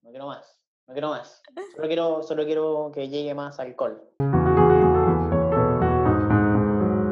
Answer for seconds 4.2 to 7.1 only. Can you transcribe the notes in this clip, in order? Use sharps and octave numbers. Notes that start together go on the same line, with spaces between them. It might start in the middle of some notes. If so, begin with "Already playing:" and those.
Already playing: C#3
E2 F#4
F#4
E2 G#4
F#4
E2 G#4
A4
E2 B4
E2 C#5
A4
B2 B4
E2 F#4
G#2 D#4
G#2
G#2
F#3